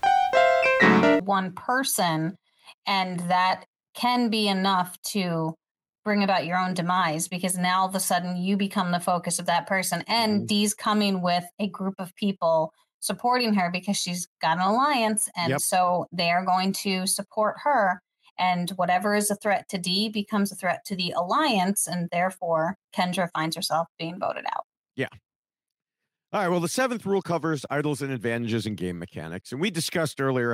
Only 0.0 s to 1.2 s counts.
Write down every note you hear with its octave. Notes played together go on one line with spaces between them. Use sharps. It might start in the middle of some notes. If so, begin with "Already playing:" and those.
F#5 G5
C5 E5 F5
C5 D7 E7
G#2 C#3 F#3 A3 A#6 B6
D4 A#4 E5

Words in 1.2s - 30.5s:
one person, and that can be enough to bring about your own demise because now all of a sudden you become the focus of that person. And Mhm. Dee's coming with a group of people supporting her because she's got an alliance. And Yep. so they are going to support her. And whatever is a threat to Dee becomes a threat to the alliance. And therefore, Kendra finds herself being voted out. Yeah. All right. Well, the seventh rule covers idols and advantages in game mechanics. And we discussed earlier